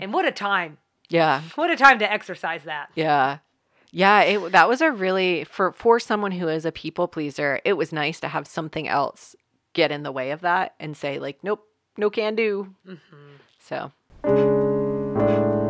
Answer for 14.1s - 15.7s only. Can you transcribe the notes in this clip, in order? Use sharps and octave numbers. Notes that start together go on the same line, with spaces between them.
C#3 G#3 D4
A2 G#3 D4